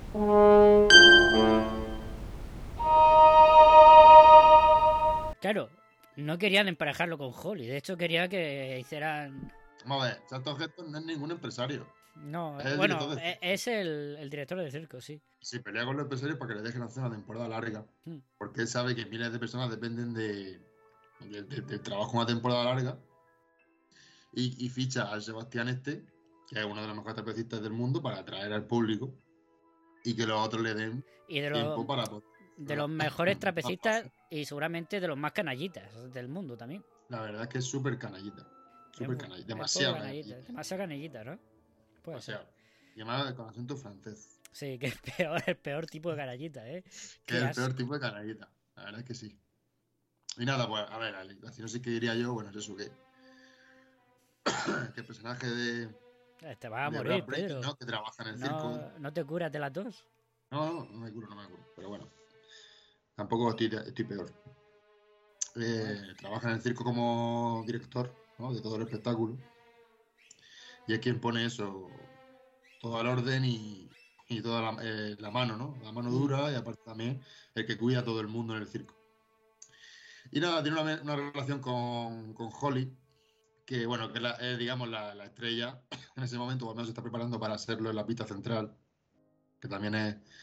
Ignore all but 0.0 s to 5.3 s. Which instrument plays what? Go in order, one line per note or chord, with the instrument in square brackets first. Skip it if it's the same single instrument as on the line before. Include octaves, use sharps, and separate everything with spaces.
[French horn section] G#3
[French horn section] D2 F4 [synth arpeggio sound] G6
[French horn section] A2
[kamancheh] D#5 A#5